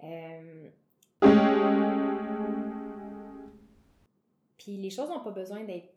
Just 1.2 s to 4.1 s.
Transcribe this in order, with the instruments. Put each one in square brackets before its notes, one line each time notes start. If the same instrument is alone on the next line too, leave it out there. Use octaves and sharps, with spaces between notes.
[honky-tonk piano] G#3 A3 C#4 G4 G#4